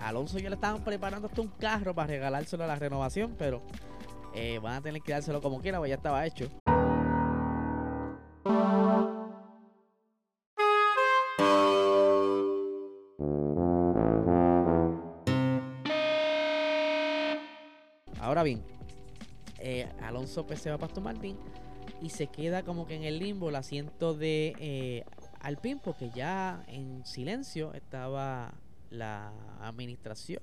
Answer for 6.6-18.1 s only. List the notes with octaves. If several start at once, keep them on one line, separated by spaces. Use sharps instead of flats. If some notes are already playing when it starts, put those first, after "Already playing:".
D#1 D#2 B4 A#5
G3 A3
G#4
C5
G2
D2
F2
A1
F2
E2
C3
D4 D#5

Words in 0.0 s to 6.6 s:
Alonso ya le estaban preparando hasta un carro para regalárselo a la renovación, pero eh, van a tener que dárselo como quiera, pues ya estaba hecho.